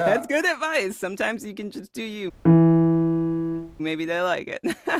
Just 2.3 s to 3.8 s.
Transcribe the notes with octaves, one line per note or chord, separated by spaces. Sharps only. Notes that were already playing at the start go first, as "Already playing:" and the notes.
E3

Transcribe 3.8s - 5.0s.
Maybe they like it.